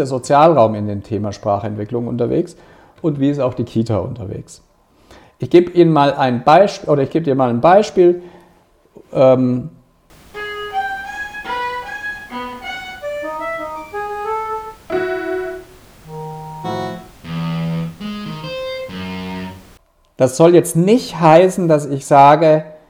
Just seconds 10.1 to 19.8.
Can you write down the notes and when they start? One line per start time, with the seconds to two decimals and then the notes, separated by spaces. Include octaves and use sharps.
10.34 G#4
10.72 G5
11.06 G#5
11.45 B4
11.84 G#5
12.30 B3
12.63 F#5
13.02 D5
13.23 D#4
13.40 E5
13.59 D#4
13.76 D6
13.93 G#4
14.09 G#4
14.24 A4
14.48 A4
14.90 E4 F#4
16.02 D#3
16.64 A2 F3 E4 F#4
17.24 E2
18.01 G#3
18.26 D#3
18.44 C5
18.89 F#2